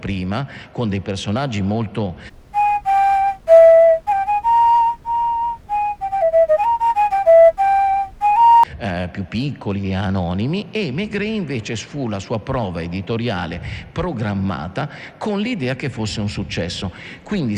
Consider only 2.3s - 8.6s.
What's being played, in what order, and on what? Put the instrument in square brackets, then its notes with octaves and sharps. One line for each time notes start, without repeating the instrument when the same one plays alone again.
[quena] G#5
G5
E5
G#5
G5
G#5
A#5
A#5
G#5
G5
G5
E5
E5
D#5
G#5
A#5
A#5
G#5
G5
E5
G5
G#5
A#5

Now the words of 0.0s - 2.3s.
prima con dei personaggi molto